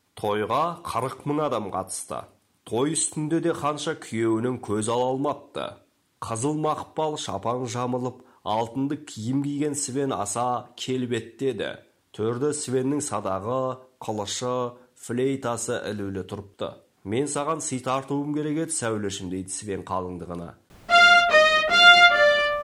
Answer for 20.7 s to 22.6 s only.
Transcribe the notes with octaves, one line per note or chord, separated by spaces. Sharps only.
F5
D#5
F5
D5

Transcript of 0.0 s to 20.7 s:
Тойға қырық мың адам қатысты. Той үстінде де қанша күйеуінің көз ала алмапты. Қызыл мақпал шапан жамылып алтынды киім киген свен аса келбетті еді. Төрде свеннің садағы қылышы флейтасы ілулі тұрыпты. Мен саған сый тартуым керек еді сәулешім дейді свен қалыңдығына.